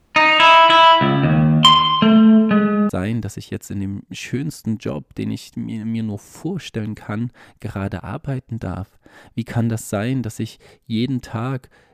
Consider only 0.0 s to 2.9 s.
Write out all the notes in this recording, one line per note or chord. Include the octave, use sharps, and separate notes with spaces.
D#4
E4
E4
C#2
D#2
C6
A3
G#3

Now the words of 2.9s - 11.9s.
sein, dass ich jetzt in dem schönsten Job, den ich mir, mir nur vorstellen kann, gerade arbeiten darf? Wie kann das sein, dass ich jeden Tag